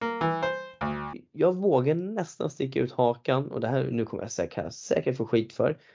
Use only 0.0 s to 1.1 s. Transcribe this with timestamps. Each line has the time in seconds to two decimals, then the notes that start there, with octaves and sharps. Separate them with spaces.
0.01 A#3
0.21 E3
0.43 C5
0.81 D2